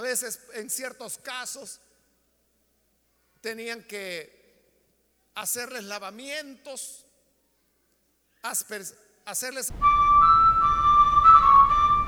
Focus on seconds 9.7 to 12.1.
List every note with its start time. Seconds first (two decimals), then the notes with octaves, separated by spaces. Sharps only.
9.82 D6
10.21 E6
10.61 D6
11.23 E6
11.33 D6
11.42 C#6
11.69 D6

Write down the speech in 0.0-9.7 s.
veces, en ciertos casos, tenían que hacerles lavamientos hacerles